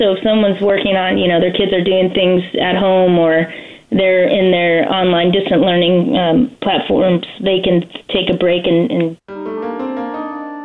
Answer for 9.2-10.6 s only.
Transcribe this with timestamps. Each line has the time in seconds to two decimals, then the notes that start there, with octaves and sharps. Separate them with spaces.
9.28 G3
9.34 D#4
9.46 A3
9.57 D4
9.62 A#3
9.79 C4
9.97 A#3
10.14 D#4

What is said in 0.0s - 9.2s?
So if someone's working on, you know, their kids are doing things at home or they're in their online distant learning um, platforms, they can take a break and, and